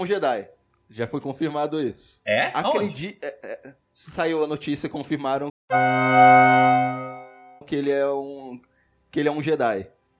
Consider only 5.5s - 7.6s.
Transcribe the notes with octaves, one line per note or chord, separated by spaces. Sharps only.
C3 C5 D#5 F#5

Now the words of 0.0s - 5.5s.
Jedi. Já foi confirmado isso. É? Acredito. saiu a notícia, confirmaram